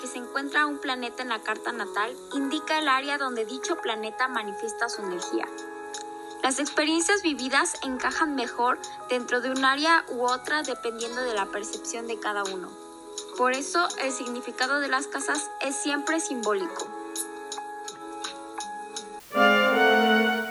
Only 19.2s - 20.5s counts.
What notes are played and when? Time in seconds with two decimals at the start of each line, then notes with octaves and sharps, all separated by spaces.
19.35 G#3 C4 D5 F5
19.73 A3 A#4 F#5